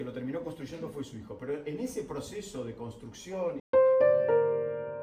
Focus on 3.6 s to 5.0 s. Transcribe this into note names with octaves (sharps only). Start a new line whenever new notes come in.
C5
D5
A#4